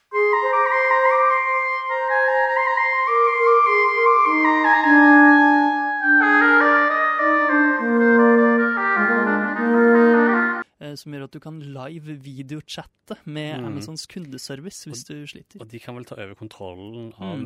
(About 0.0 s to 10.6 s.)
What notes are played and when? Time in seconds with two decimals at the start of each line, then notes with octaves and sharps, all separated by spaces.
0.13 G#4 C6
0.33 A#5
0.42 C5
0.53 D6
0.66 A#5
0.72 C6
0.91 A#5
1.06 C6
1.11 D6
1.30 C6
1.89 C5 A#5
2.10 G#5
2.28 A#5
2.48 A#5
2.57 C6
2.67 A#5
2.77 C6
3.07 A#4 D6
3.27 C6
3.37 A#4
3.47 D6
3.66 G#4 C6
3.86 C6
3.96 A#4
4.06 D6
4.25 D#4 C6
4.44 A#5
4.64 G#5
4.73 A#5
4.84 D4 G#5
6.02 D4 G5
6.22 G#4
6.41 A#4
6.61 D5
6.90 D#5
7.19 D#4 D5
7.41 D#4
7.49 D4 C5
7.78 A#3 C5
7.99 C5
8.18 D5
8.37 D5
8.58 A#4
8.77 G4
8.96 G#3 F4
9.07 A#3
9.18 G#3
9.26 D4
9.45 D4
9.55 A#3 D#4
9.75 F4
9.95 D#4
10.14 D4
10.28 G4
10.34 F4